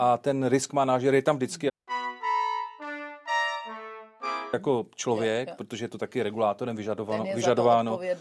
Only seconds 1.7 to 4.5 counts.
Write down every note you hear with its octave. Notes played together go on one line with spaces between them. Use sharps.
B3 F#4 B5
A4 A#5 B5
D4
D5 E5 A#5
A3
A#3 C4 E4 G#4 D6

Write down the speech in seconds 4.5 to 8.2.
jako člověk, jo, jo. protože je to taky regulátorem vyžadováno, vyžadováno